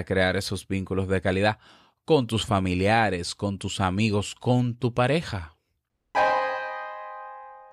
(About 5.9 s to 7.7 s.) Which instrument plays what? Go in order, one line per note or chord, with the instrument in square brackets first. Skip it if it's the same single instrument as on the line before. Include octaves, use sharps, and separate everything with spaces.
[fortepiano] C5 D#5 G5 G#5 B5